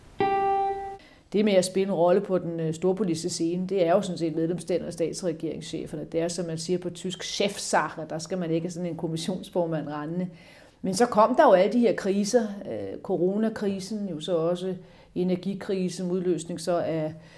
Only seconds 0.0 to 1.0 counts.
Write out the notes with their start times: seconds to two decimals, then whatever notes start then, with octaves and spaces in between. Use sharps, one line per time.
0.20 G4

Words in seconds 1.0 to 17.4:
det med at spille en rolle på den øh, storpolitiske scene, det er jo sådan set medlemsstænderne og statsregeringscheferne. Det er, som man siger på tysk, chefsache. Der skal man ikke have sådan en kommissionsformand rendende. Men så kom der jo alle de her kriser. Øh, coronakrisen, jo så også energikrisen, udløsning så af,